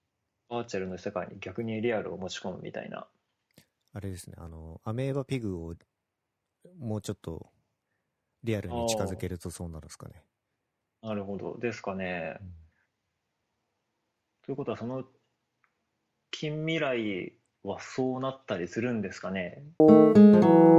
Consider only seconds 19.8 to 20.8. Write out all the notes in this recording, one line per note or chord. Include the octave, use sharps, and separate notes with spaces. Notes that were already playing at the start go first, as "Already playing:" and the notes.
Already playing: D#3
A3
G#3
F3
E3 F#3